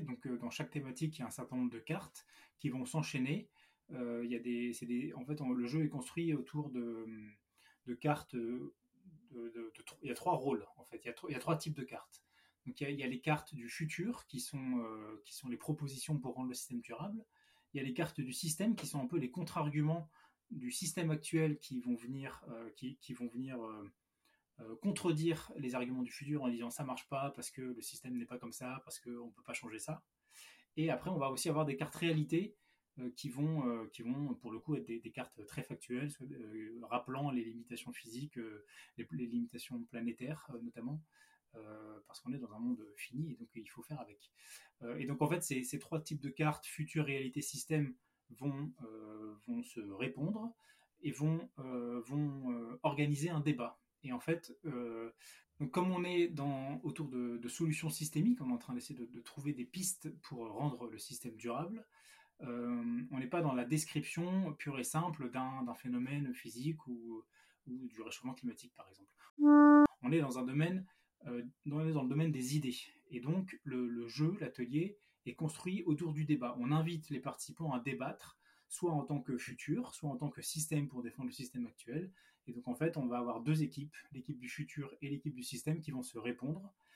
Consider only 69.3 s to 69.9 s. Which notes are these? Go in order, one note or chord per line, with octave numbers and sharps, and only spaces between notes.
D4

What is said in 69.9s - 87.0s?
On est dans un domaine, euh, dans le domaine des idées. Et donc, le jeu, l'atelier, est construit autour du débat. On invite les participants à débattre soit en tant que futur, soit en tant que système pour défendre le système actuel. Et donc en fait, on va avoir deux équipes, l'équipe du futur et l'équipe du système, qui vont se répondre